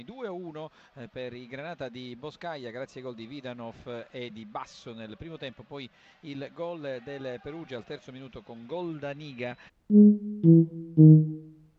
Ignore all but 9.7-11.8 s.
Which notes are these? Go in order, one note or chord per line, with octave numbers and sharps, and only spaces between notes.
G#3
E3
D#3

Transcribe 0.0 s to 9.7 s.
2-1 eh, per i Granata di Boscaia grazie ai gol di Vidanov e di Basso nel primo tempo, poi il gol del Perugia al terzo minuto con Goldaniga